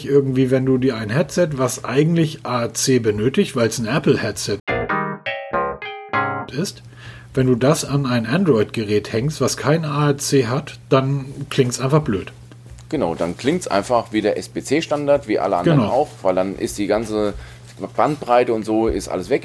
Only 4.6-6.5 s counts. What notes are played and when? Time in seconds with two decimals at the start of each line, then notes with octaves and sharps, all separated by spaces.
4.68 A#1 E2 D4 G#4 F5
4.89 D#3 G3 G#3 D#4
5.26 C#5 D#5 E5 G5
5.53 C#2 F3
5.82 G#4 G5
6.13 G#2 C3 C#4 G#4